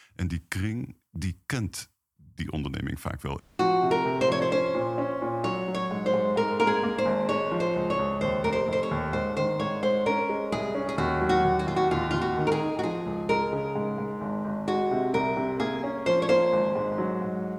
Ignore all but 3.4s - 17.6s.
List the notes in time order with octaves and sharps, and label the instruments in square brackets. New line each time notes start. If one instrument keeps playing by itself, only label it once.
[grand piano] F3 [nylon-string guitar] F#4
[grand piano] C3
[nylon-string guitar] A#4
[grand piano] C3
[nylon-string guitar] C5
[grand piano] F3 [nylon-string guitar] C#5
[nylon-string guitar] C5
[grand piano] C#4 [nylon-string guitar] C5
[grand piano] A#2
C#4
A#2
[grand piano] F#3 [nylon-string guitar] C#5
[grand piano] F#3
[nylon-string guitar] C#5
[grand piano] G#2
[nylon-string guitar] C5
[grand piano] G#2
[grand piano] G#2 [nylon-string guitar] A#4
[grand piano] A#3 [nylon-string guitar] A#4
[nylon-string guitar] G#4
[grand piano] A#3
[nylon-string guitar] C5
[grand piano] G#1
[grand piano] G#3 [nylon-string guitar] C#5
[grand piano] F3
[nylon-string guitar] C5
[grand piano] C#2
[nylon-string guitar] C#5
[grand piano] C#2
[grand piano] D#2 [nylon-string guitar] C5
[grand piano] F1 [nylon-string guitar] A#4
[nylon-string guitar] C5
[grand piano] F1 [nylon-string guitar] C5
[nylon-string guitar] C#5
[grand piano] D#2
[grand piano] G#2 [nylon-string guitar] C5
[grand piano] D#3 [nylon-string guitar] C5
[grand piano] G#2 [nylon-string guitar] C#5
[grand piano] G#2 [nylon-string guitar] C5
[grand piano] C#4 [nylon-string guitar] A#4
[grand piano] G#3
[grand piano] C2 [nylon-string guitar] G#4
[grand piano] C#4
[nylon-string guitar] G#4
[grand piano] D#2 [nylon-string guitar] F#4
[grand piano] F#3
[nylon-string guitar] F#4
[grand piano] D#2
[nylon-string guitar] F#4
[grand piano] D#2 [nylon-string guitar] F4
[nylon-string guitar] F#4
[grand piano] D#2 [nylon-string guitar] F4
[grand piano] D#2 [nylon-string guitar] F4
[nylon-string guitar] F#4
[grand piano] D#3
[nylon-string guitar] A#4
G#4
[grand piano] D#4
[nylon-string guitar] F#4
[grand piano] F3 [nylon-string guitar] G#4
[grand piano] C#2
[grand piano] G#3 [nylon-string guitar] A#4
[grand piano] C#3
G#2
G#2
G#1
G#1
[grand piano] G#3 [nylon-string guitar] F#4
[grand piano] C3
[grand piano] C2 [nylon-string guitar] A#4
[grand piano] C3
[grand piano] A#3 [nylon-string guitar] G#4
[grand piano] C#4
[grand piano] F3 [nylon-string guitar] C5
[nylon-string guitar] C#5
[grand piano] A#3 [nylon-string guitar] C5
[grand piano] G#1
G#2
F#3
G#2